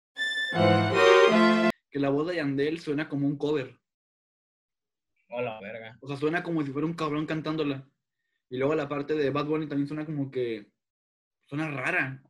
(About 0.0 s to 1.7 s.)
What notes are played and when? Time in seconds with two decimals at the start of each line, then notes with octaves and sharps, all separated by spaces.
0.16 A6
0.53 G#2 E3 F3 C5 F#5
0.95 F#4 G4 A#4 C#5 C6 D#6
1.31 F3 A3 F4 E5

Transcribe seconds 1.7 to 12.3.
que la voz de Yandel suena como un cover. Hola, verga. O sea, suena como si fuera un cabrón cantándola. Y luego la parte de Bad Bunny también suena como que. Suena rara.